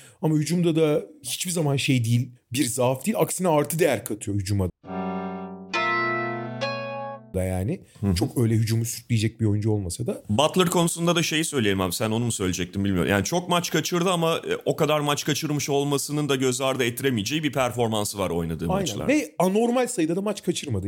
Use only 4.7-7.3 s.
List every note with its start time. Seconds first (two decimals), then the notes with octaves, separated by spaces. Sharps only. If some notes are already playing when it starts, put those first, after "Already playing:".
4.86 F#2 G3
5.74 B2 A3 F4 A#4 E5
6.61 C#5 G#5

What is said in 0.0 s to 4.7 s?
ama hücumda da hiçbir zaman şey değil bir zaaf değil aksine artı değer katıyor hücuma